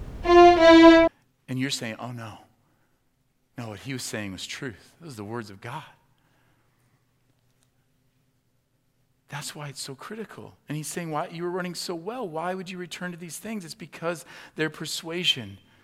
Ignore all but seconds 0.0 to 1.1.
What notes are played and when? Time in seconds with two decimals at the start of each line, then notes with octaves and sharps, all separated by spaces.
0.26 F4
0.60 E4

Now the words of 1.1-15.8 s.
And you're saying, oh no. No, what he was saying was truth. Those are the words of God. That's why it's so critical. And he's saying, Why you were running so well. Why would you return to these things? It's because their persuasion.